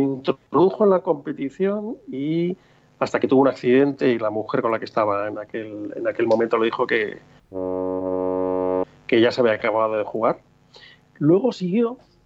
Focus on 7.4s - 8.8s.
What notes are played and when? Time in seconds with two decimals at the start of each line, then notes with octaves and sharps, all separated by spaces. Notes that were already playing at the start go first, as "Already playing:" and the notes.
7.53 F#2
8.02 F#2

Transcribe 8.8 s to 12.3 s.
que ya se había acabado de jugar. Luego siguió,